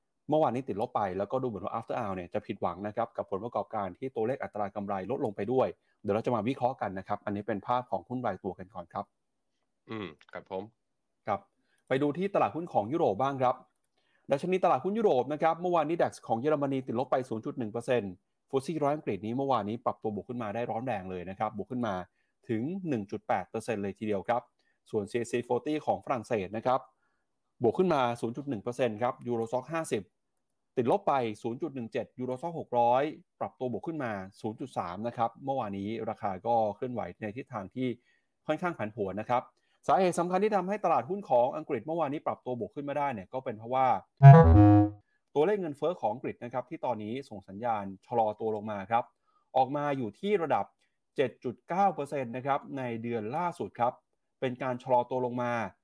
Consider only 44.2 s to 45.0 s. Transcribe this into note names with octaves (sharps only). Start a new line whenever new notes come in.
C#3
E3
E2
G#2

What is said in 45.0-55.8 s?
ตัวเลขเงินเฟอ้อของอังกฤษนะครับที่ตอนนี้ส่งสัญญาณชะลอตัวลงมาครับออกมาอยู่ที่ระดับ 7.9%นะครับในเดือนล่าสุดครับ เป็นการชะลอตัวลงมา